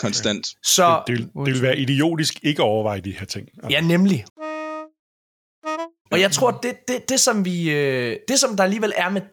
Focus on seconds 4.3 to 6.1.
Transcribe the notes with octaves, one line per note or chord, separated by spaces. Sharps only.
D#4
D#4
E4